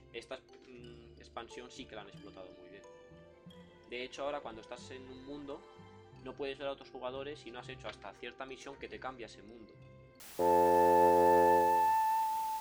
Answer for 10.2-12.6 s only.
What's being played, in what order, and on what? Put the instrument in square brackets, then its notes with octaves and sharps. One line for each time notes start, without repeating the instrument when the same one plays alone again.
[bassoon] F2 [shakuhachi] A5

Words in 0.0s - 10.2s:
Esta mm, expansión sí que la han explotado muy bien. De hecho, ahora cuando estás en un mundo, no puedes ver a otros jugadores si no has hecho hasta cierta misión que te cambia ese mundo.